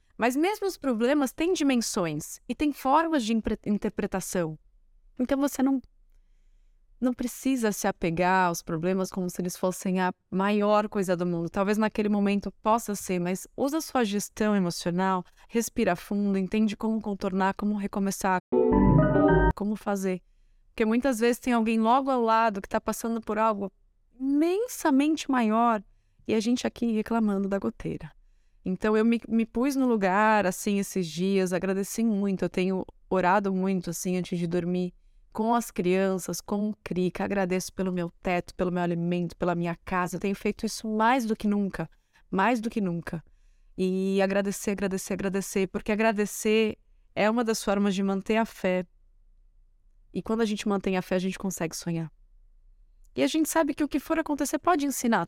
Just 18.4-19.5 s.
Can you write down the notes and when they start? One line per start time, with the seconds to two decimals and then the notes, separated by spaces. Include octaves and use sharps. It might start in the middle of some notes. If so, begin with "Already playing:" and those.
18.52 B3 F#4 A4
18.71 G1 G3 D4 A5 B5
18.86 C3 D#3 F#3 C4
18.98 D#5 F#6
19.14 D4 G4 D#5
19.28 G#1 E3 F#4 A#5 G6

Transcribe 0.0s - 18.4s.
Mas mesmo os problemas têm dimensões e têm formas de interpretação. Então você não não precisa se apegar aos problemas como se eles fossem a maior coisa do mundo. Talvez naquele momento possa ser, mas usa sua gestão emocional, respira fundo, entende como contornar, como recomeçar,